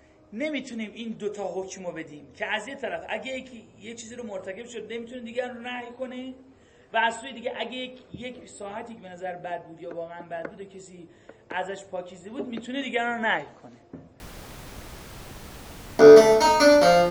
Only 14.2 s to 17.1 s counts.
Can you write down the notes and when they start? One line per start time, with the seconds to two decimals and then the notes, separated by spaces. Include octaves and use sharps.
15.99 D2
16.16 A3
16.41 D#4
16.60 D4
16.82 F3